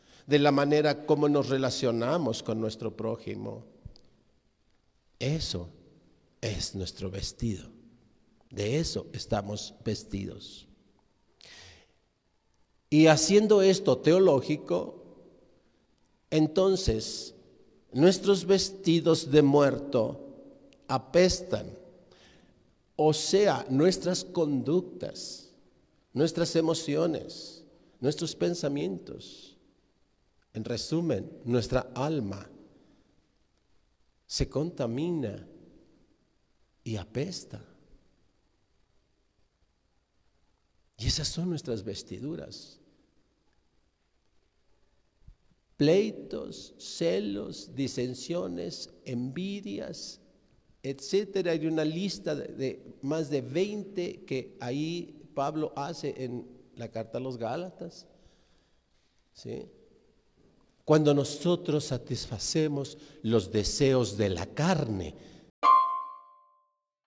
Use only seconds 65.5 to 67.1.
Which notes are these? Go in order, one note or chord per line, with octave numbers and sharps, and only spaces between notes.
D5 F5 C6 C#6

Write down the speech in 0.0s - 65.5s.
de la manera como nos relacionamos con nuestro prójimo. Eso es nuestro vestido. De eso estamos vestidos. Y haciendo esto teológico, entonces nuestros vestidos de muerto apestan. O sea, nuestras conductas, nuestras emociones, nuestros pensamientos, en resumen, nuestra alma se contamina y apesta. Y esas son nuestras vestiduras. Pleitos, celos, disensiones, envidias, etcétera. Hay una lista de, más de 20 que ahí Pablo hace en la carta a los Gálatas. ¿Sí? Cuando nosotros satisfacemos los deseos de la carne,